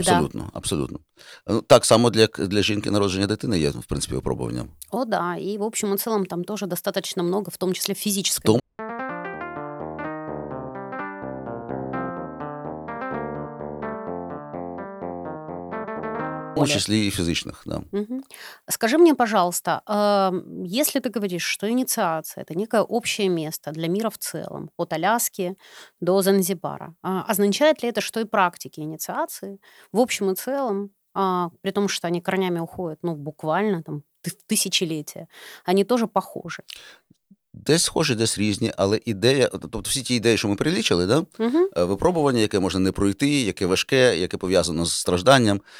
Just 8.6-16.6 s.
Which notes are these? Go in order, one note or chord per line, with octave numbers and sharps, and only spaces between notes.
A3
A#3
C4
F3 D4
G4
D#2
F4
D3
D#2
D4
D#3 D#4
D2
C3
G3
C4
G3 D4
C2
A#2
C2
F3 C4
D#2
D3
D#2
G3 A#3
C4
D2 A#3
D3
D2
G3 A3
F2
D3
F2
G3
F2
D#3
F2
G3 A3
A3
D#2
A3
A#3
D#3 C4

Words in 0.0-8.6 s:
Абсолютно, абсолютно. Ну, так само для для жінки народження дитини є, в принципі, випробуванням. О, да. И, в общем и целом, там тоже достаточно много, в том числе физической В том